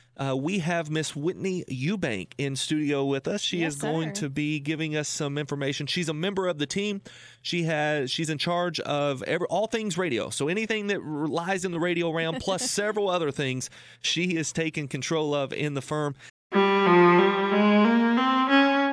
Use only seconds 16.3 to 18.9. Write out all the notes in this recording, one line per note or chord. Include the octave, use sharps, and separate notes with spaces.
G3
F3
G3
G#3
A#3
C4
C#4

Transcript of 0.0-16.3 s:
uh, we have Miss Whitney Eubank in studio with us. She Yes, is going sir. to be giving us some information. She's a member of the team. She has she's in charge of every, all things radio. So anything that lies in the radio realm, plus several other things, she is taking control of in the firm.